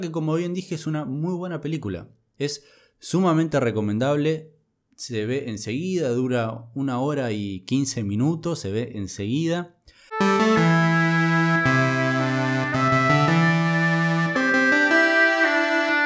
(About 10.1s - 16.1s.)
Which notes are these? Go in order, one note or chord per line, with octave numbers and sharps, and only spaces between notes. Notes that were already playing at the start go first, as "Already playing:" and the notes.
Already playing: A4
G3
A3
E3 E4
C3
D4
C3 E5
C3
D3
E3 D5
C4 G4
C4
D4
E4
D4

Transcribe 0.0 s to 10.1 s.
que como bien dije es una muy buena película. Es sumamente recomendable, se ve enseguida, dura una hora y 15 minutos, se ve enseguida.